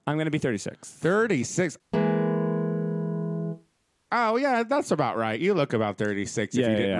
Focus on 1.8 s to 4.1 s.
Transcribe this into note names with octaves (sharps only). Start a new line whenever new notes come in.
E3 G#3 A#3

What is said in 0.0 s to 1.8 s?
I'm going to be thirty-six. 36.